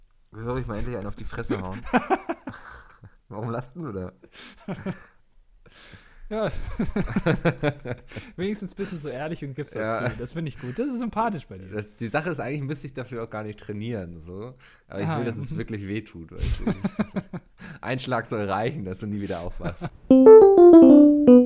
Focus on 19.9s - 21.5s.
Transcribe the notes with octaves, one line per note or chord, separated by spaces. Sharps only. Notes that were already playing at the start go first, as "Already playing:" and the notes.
C4
A4
G4
F4
E4
C4
D4
B3